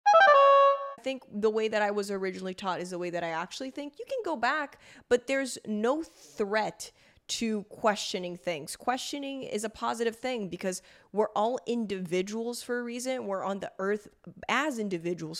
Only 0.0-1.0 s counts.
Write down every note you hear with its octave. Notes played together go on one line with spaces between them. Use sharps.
G#5
E5
G5
D5
C#5